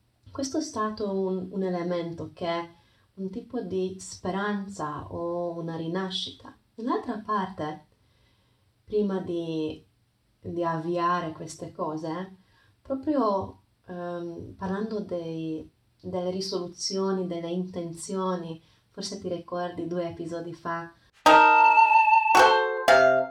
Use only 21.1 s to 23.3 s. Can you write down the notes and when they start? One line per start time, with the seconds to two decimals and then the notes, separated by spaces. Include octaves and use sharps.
21.26 D#4 A#4 A5
22.35 F#4 A4 C5
22.88 C3 F5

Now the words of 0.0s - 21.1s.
questo è stato un, un elemento che è un tipo di speranza o una rinascita. Dall'altra parte, prima di, di avviare queste cose, proprio ehm, parlando dei, delle risoluzioni, delle intenzioni, forse ti ricordi due episodi fa